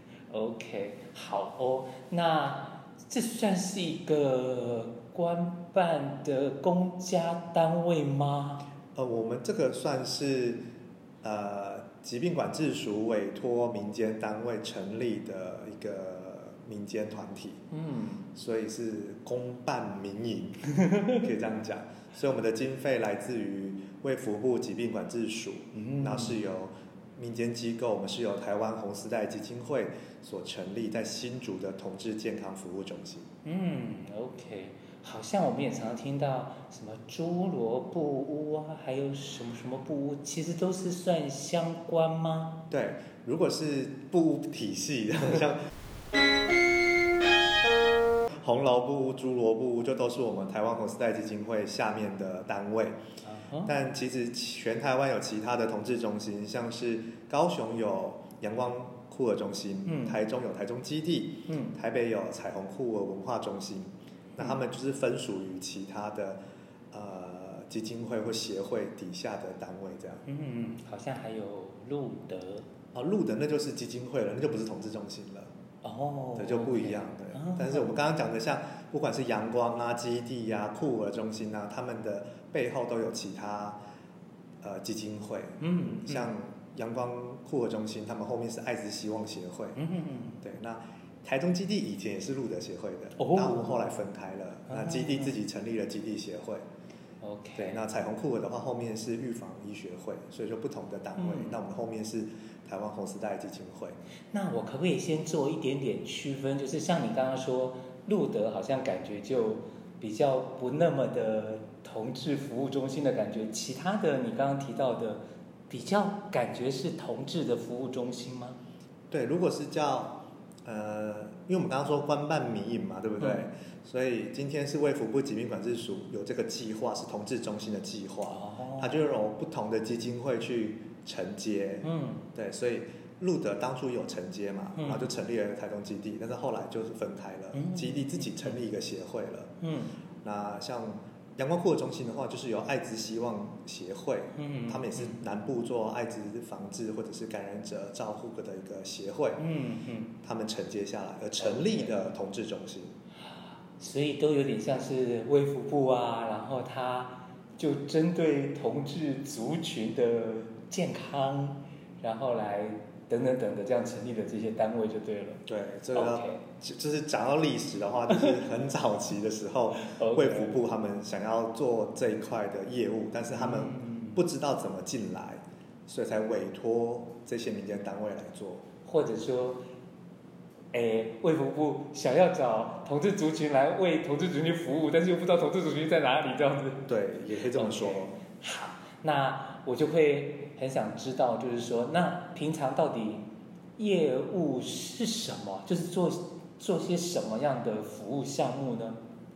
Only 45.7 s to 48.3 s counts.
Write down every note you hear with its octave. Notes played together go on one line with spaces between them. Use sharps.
G#3 C#4 B6
F4 C7 C#7
D#5 G#5
A#3